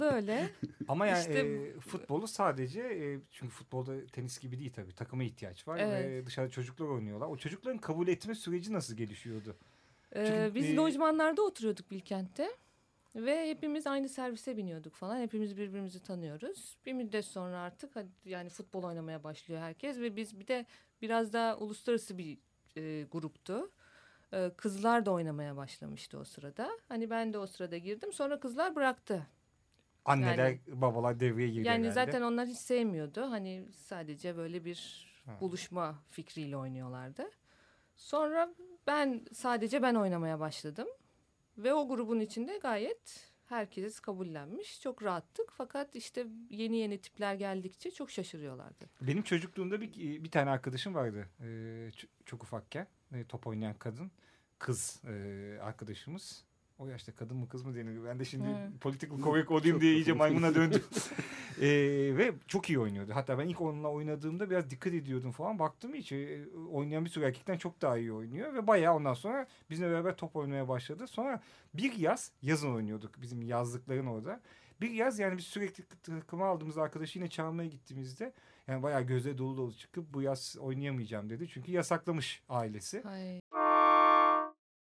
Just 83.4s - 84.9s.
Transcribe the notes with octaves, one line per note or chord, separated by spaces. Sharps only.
D#4 F4 A4 C#6 D6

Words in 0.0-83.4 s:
öyle. Ama yani İşte- e, futbolu sadece e, çünkü futbolda tenis gibi değil tabii. Takıma ihtiyaç var Evet. ve dışarıda çocuklar oynuyorlar. O çocukların kabul etme süreci nasıl gelişiyordu? Ee, Çünkü, biz e, lojmanlarda oturuyorduk Bilkent'te. Ve hepimiz aynı servise biniyorduk falan. Hepimiz birbirimizi tanıyoruz. Bir müddet sonra artık hadi yani futbol oynamaya başlıyor herkes. Ve biz bir de biraz daha uluslararası bir e, gruptu. E, kızlar da oynamaya başlamıştı o sırada. Hani ben de o sırada girdim. Sonra kızlar bıraktı. Anneler, Yani- babalar devreye girdi Yani herhalde. zaten onlar hiç sevmiyordu. Hani sadece böyle bir Ha. buluşma fikriyle oynuyorlardı. Sonra ben sadece ben oynamaya başladım. Ve o grubun içinde gayet herkes kabullenmiş. Çok rahattık. Fakat işte yeni yeni tipler geldikçe çok şaşırıyorlardı. Benim çocukluğumda bir, bir tane arkadaşım vardı. E, ç- çok ufakken e, top oynayan kadın. Kız e, arkadaşımız. o yaşta kadın mı kız mı denir. Ben de şimdi evet. political correct olayım diye iyice maymuna döndüm. ee, ve çok iyi oynuyordu. Hatta ben ilk onunla oynadığımda biraz dikkat ediyordum falan. Baktım hiç e, oynayan bir sürü erkekten çok daha iyi oynuyor. Ve bayağı ondan sonra bizimle beraber top oynamaya başladı. Sonra bir yaz yazın oynuyorduk bizim yazlıkların orada. Bir yaz yani biz sürekli takıma aldığımız arkadaşı yine çalmaya gittiğimizde yani bayağı göze dolu dolu çıkıp bu yaz oynayamayacağım dedi. Çünkü yasaklamış ailesi. Ay.